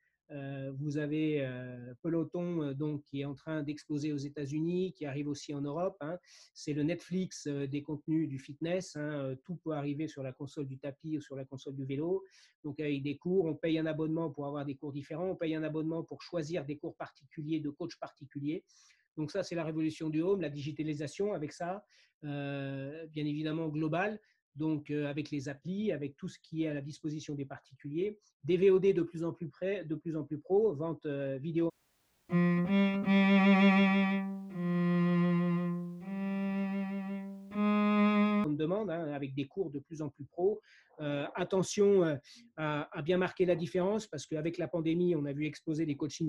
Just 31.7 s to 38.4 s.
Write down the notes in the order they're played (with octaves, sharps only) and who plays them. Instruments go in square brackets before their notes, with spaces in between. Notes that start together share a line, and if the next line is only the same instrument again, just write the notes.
[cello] F3
G3
G3
F3
G3
G#3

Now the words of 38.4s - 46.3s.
on demande, hein, avec des cours de plus en plus pro. Euh, attention à, bien marquer la différence parce qu'avec la pandémie, on a vu exploser des coachings